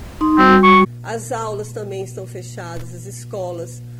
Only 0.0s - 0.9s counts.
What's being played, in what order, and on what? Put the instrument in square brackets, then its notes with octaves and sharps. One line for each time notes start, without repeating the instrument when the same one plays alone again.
[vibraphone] D#4 C6
[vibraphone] G3 F#4 [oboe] C4
[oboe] C#6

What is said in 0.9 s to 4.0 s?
as aulas também estão fechadas, as escolas.